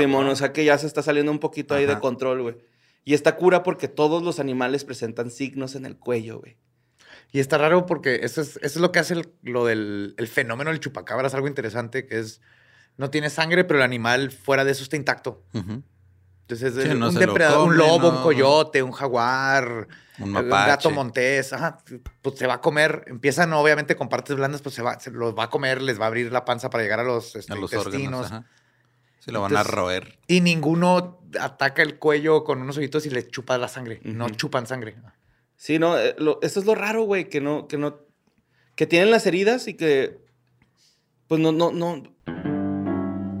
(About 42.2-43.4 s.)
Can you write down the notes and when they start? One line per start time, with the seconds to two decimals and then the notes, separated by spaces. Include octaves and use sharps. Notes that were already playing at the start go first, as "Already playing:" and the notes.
42.28 E2
42.37 F#2
42.45 G2 D3
42.86 F#3 C#4 E4